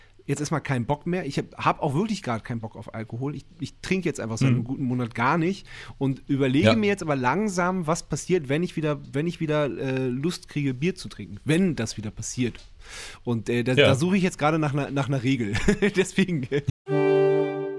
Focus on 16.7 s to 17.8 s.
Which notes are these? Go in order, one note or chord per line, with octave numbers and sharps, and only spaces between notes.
D3 G4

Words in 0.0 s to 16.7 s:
jetzt ist mal kein Bock mehr. Ich habe hab auch wirklich gerade keinen Bock auf Alkohol. Ich, ich trinke jetzt einfach seit mhm. einem guten Monat gar nicht und überlege ja. mir jetzt aber langsam, was passiert, wenn ich wieder, wenn ich wieder äh, Lust kriege, Bier zu trinken. Wenn das wieder passiert. Und äh, da, ja. da suche ich jetzt gerade nach, nach einer Regel. deswegen